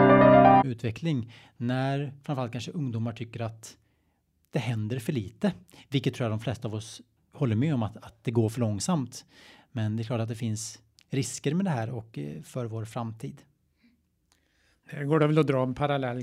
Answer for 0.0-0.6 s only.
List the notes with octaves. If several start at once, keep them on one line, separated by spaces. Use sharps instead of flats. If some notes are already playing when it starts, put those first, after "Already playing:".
Already playing: C3 G3 D4 F5
D5
D#5
F5
G5